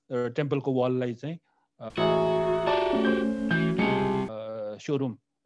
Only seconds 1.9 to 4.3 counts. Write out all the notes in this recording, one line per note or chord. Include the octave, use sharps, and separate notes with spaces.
A1 G#3 F#4 G#4 E5 A#5
F#4 G4 D5 A5
A3 C#4
C5 G6
E3 F#4 G6
C#2 G3 G#3 C4 G4 A5 C#7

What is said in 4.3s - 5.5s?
सोरुम